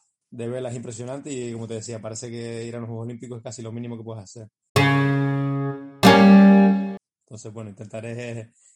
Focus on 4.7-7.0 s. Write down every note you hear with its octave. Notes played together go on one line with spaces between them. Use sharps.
C#3
G3 A#3 C#4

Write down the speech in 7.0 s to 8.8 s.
Entonces, bueno, intentaré,